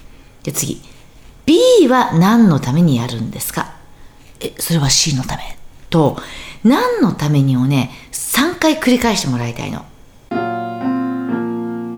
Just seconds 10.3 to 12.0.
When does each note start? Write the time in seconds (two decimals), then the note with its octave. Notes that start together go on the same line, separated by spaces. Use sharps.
10.31 A#2 F#3 F4
10.81 C4
11.29 A#2 F3 A#3